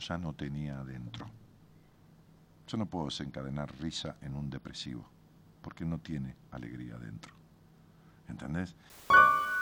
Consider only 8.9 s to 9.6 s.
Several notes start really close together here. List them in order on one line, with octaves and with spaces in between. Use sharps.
C#6 F#6 D6